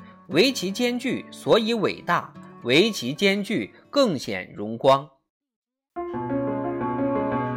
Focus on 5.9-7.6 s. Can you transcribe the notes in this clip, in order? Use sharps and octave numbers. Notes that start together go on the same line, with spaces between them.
F4
B2
C#4
G#3
F4
B2
C#4
G#3
B2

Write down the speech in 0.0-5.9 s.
唯其艰巨，所以伟大；围其艰巨，更显荣光。